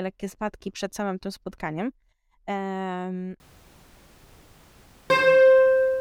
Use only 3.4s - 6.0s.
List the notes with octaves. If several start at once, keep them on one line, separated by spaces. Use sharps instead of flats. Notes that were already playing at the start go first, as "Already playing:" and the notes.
C5